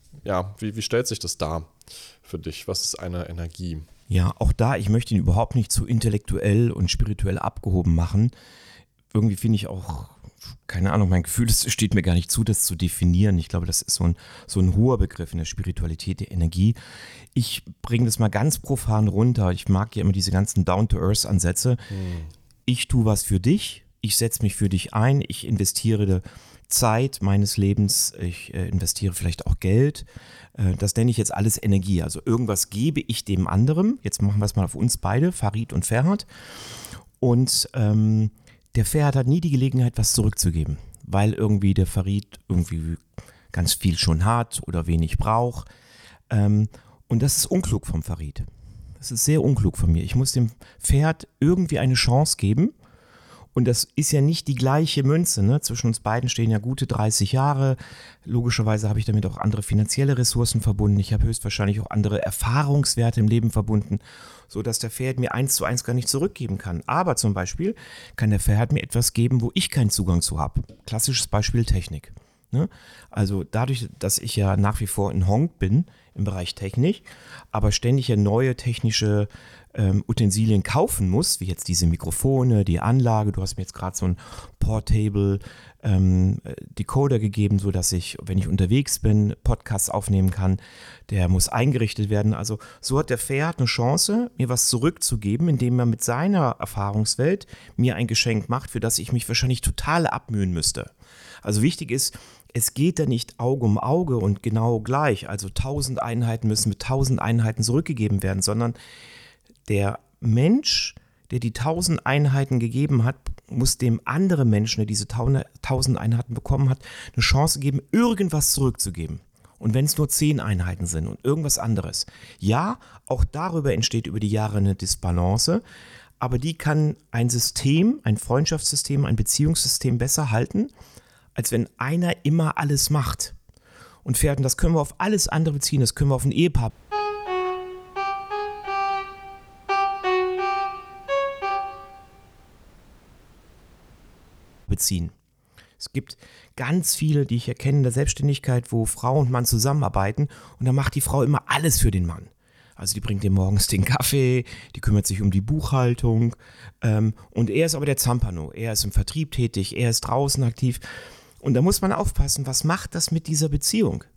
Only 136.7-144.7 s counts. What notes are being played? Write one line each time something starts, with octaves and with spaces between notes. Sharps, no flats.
G#4
F#4
G4
G#4
G4
G4
F#4
G4
C#5
G4